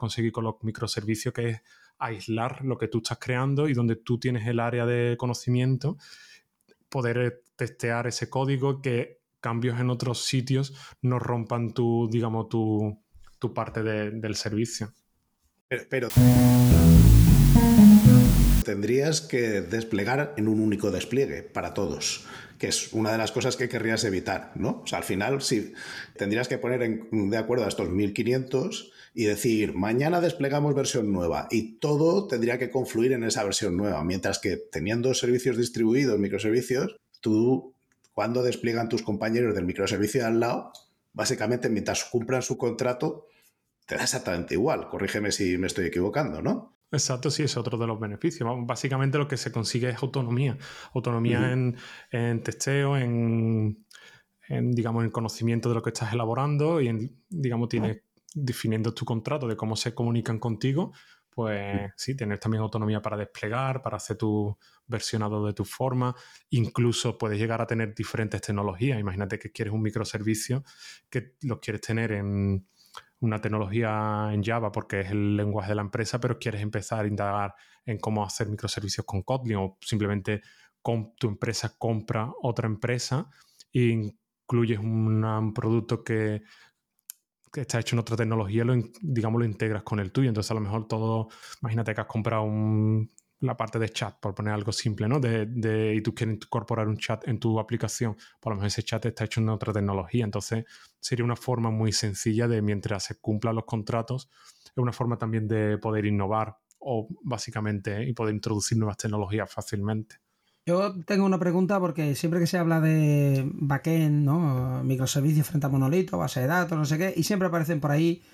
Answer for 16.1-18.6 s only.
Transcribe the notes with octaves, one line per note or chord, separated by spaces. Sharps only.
B2
B2
E2
A1
F#1
A#3
G#3
B2
F#1